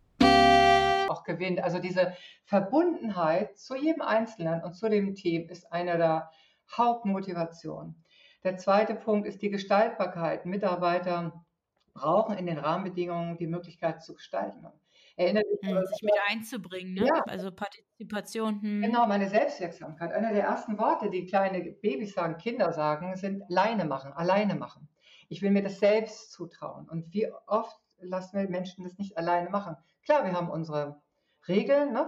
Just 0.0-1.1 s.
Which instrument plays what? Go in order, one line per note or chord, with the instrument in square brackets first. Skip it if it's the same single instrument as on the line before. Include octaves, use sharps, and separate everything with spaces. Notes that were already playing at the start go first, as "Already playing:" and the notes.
[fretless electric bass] C#2 B3 C#4 [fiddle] G4 [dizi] F5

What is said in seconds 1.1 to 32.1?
auch gewinnt. Also diese Verbundenheit zu jedem Einzelnen und zu dem Team ist eine der Hauptmotivationen. Der zweite Punkt ist die Gestaltbarkeit. Mitarbeiter brauchen in den Rahmenbedingungen die Möglichkeit zu gestalten. Erinnert dich, hm, sich mit einzubringen, ne? Ja. also Partizipation. Hm. Genau, meine Selbstwirksamkeit. Einer der ersten Worte, die kleine Babys sagen, Kinder sagen, sind alleine machen, alleine machen. Ich will mir das selbst zutrauen. Und wie oft lassen wir Menschen das nicht alleine machen. Klar, wir haben unsere Regeln, ne?